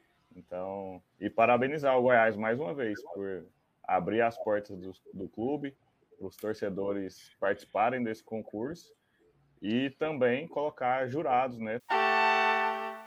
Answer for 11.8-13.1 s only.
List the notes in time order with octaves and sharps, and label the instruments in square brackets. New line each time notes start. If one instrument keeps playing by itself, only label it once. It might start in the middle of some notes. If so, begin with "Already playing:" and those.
[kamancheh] A3 G4 [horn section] F#5 A5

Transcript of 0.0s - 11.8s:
Então, e parabenizar o Goiás mais uma vez por abrir as portas do, do clube, para os torcedores participarem desse concurso e também colocar jurados, né?